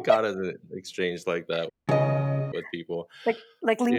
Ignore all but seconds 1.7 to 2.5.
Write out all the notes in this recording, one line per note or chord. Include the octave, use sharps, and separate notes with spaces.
C#3 D#5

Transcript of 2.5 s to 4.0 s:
with people, like like lead,